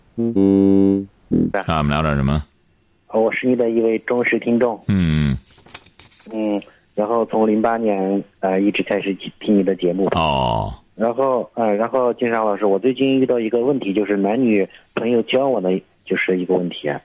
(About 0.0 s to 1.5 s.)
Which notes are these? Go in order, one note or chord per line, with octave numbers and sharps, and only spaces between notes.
A#2
G2
E1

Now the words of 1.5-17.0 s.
啊，我们聊点什么？我是你的一位忠实听众。嗯。嗯，然后从零八年呃一直开始听你的节目。哦。然后呃，然后金山老师，我最近遇到一个问题，就是男女朋友交往的，就是一个问题。